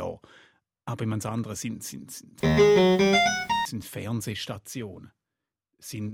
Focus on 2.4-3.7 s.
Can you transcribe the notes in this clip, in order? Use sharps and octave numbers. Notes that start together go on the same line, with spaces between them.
D#2
G#3
F#3
G3
F5
F#5
A#5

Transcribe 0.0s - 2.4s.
ja. Aber beim anderen sind, sind, sind,